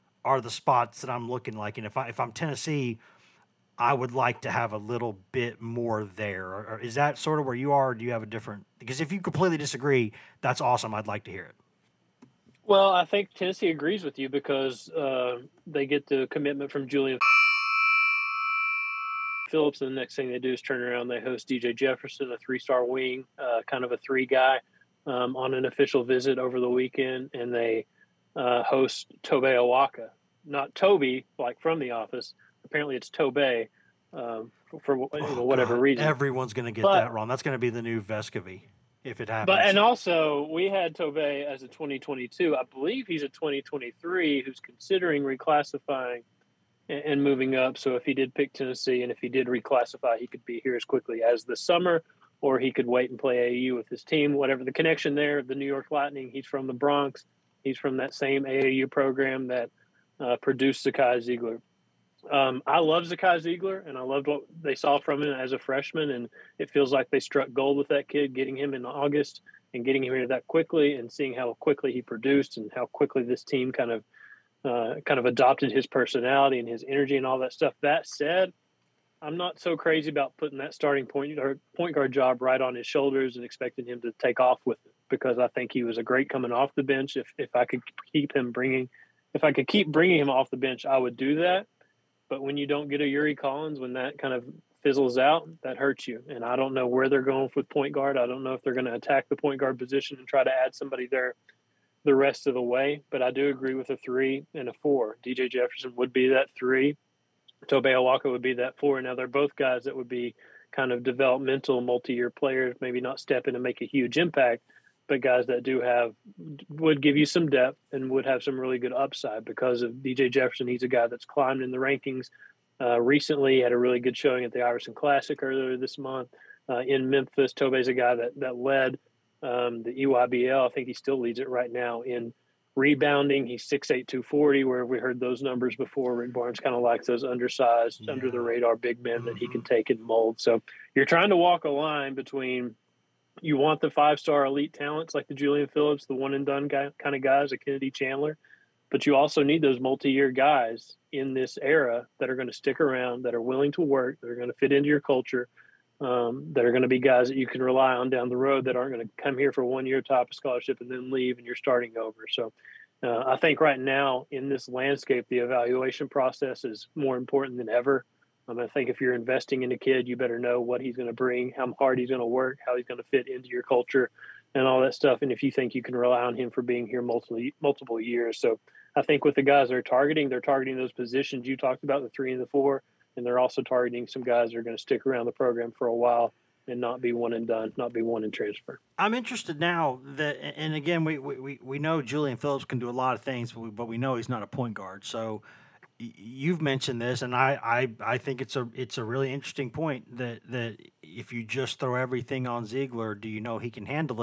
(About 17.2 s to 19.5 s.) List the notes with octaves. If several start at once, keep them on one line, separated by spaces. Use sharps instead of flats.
C#6 D6 E6 D7 D#7